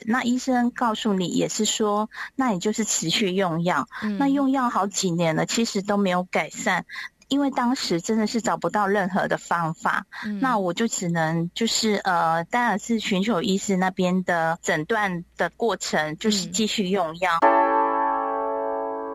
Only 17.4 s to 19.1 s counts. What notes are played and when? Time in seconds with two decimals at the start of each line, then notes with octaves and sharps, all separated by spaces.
17.42 C#4 E4 G4 A4